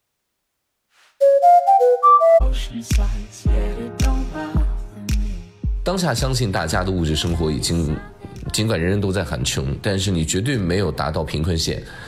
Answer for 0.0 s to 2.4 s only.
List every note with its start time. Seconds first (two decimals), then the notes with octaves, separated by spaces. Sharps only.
1.21 C#5
1.42 F5
1.67 G5
1.80 B4
2.03 D6
2.20 E5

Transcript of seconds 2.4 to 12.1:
当下相信大家的物质生活已经，尽管人人都在喊穷，但是你绝对没有达到贫困线，